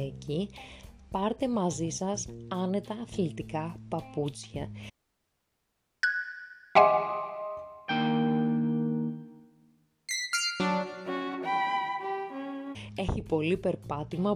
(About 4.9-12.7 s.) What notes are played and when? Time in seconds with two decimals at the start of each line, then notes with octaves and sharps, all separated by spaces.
6.03 F#6 G#6
6.75 D#5 E5 F#5 G#5 C6 D6
7.89 D#3 A#3 D4 G5
10.09 B6 C7
10.33 F6 C7 D7
10.60 F#3 D4
11.06 C#4 F#4
11.44 G5 B5
12.01 G4
12.33 C#4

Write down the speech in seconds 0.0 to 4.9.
εκεί, πάρτε μαζί σας άνετα αθλητικά παπούτσια.